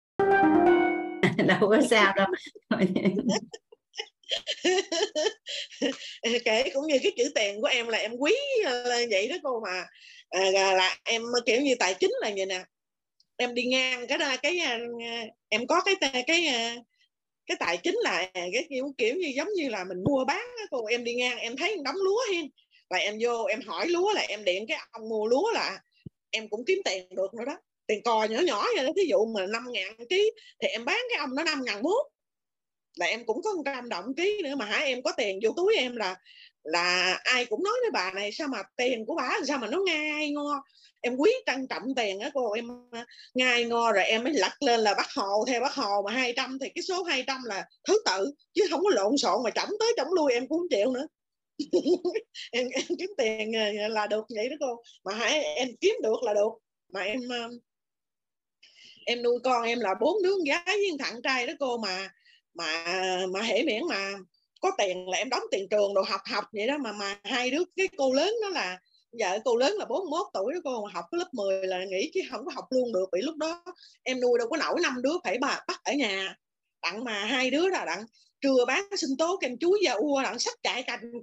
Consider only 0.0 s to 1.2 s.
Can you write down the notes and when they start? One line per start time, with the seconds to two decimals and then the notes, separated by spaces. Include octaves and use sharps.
0.20 G4
0.31 G5
0.43 D#4
0.55 F4
0.66 F#5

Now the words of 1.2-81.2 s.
đâu có sao đâu kể cũng như cái chữ tiền của em là em quý là vậy đó cô mà. À, là em kiểu như tài chính là vậy nè. Em đi ngang cái cái ờ, em có cái ờ, cái cái, cái tài chính là cái kiểu kiểu như giống như là mình mua bán đó, cô. Em đi ngang em thấy đóng lúa hen là em vô em hỏi lúa là em điện cái ông mua lúa là em cũng kiếm tiền được nữa đó. Tiền cò nhỏ nhỏ vậy đó ví dụ mà năm ngàn ký thì em bán cái ông nó năm ngàn mốt là em cũng có một trăm động ký nữa mà hả? Em có tiền vô túi em là là ai cũng nói với bà này sao mà tiền của bà sao mà nó ngai ngo? Em quý trân trọng tiền á cô em ngai ngo rồi em mới lật lên là bắt hồ theo bắt hồ mà 200 thì cái số 200 là thứ tự chứ không có lộn xộn mà chổng tới chổng lui em cũng không chịu nữa. Em, em kiếm tiền ờ, là được vậy đó cô. Mà hãy em kiếm được là được. Mà em em nuôi con em là bốn đứa gái với thằng trai đó cô mà mà mà hễ miễn mà có tiền là em đóng tiền trường đồ học học vậy đó. Mà mà hai đứa, cái cô lớn đó là giờ cô lớn là 41 tuổi đó cô học cái lớp 10 là nghỉ chứ không có học luôn được. Vì lúc đó em nuôi đâu có nổi năm đứa phải bà, bắt ở nhà. Đặng mà hai đứa là đặng trưa bán sinh tố kem chuối và ua, đặng sách chạy cầm